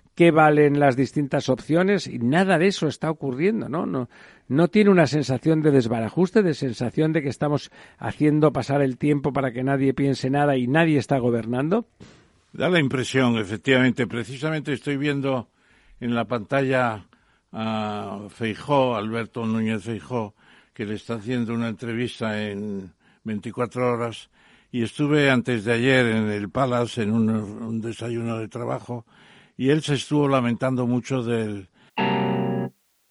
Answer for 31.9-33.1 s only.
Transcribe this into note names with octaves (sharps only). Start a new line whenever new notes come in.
C3 F#3 G3 A#3 A5 A#5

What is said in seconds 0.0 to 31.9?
qué valen las distintas opciones, y nada de eso está ocurriendo, ¿no? No, no tiene una sensación de desbarajuste, de sensación de que estamos haciendo pasar el tiempo para que nadie piense nada y nadie está gobernando. Da la impresión, efectivamente. Precisamente estoy viendo en la pantalla a Feijó, Alberto Núñez Feijó, que le está haciendo una entrevista en 24 horas y estuve antes de ayer en el Palace en un, desayuno de trabajo y él se estuvo lamentando mucho del,